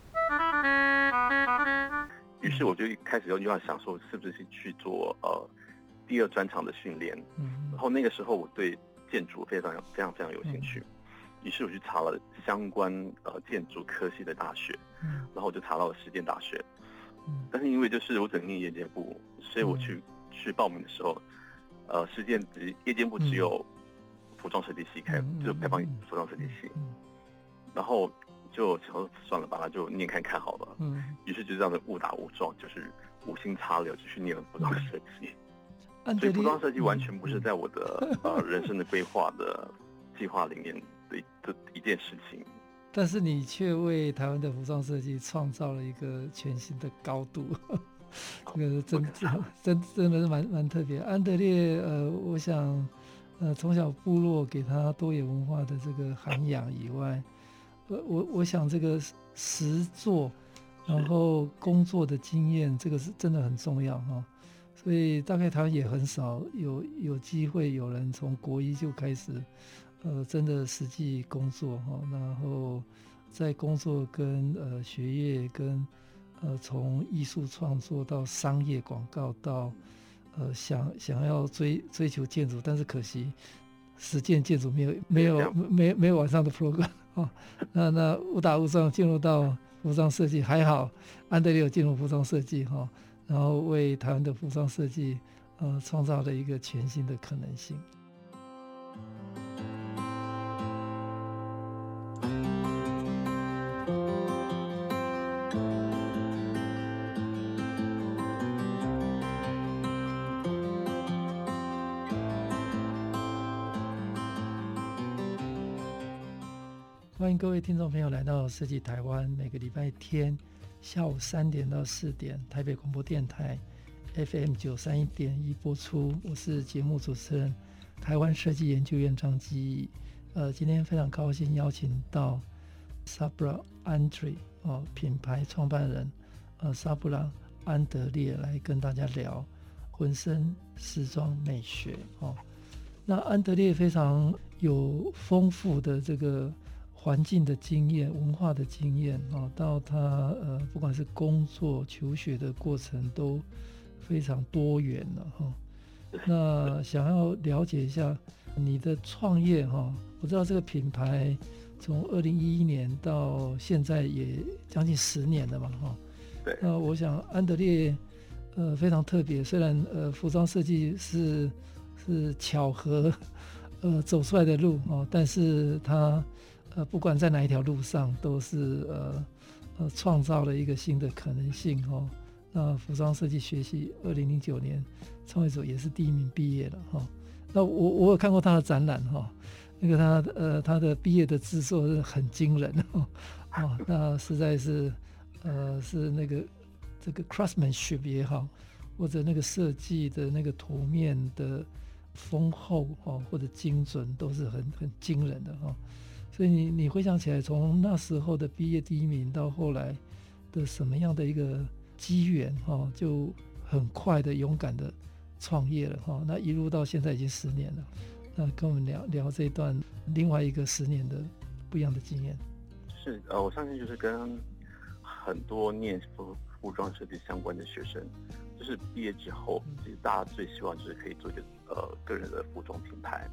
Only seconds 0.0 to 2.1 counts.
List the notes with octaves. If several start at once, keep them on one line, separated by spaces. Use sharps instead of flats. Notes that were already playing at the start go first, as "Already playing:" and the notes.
E5
D4
E4
D4
C#4
B3
C#4
B3
D4
C#4
D4